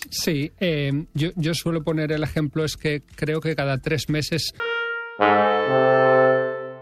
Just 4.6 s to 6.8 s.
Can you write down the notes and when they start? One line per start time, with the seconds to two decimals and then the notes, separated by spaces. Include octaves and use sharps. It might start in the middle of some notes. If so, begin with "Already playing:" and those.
Already playing: A#4
5.19 G#2 A4
5.68 C3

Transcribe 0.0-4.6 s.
Sí, eh, yo, yo suelo poner el ejemplo, es que creo que cada tres meses